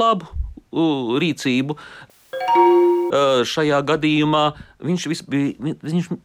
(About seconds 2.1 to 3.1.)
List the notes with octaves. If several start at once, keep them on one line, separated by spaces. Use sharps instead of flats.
C5
F#5
A#5
F4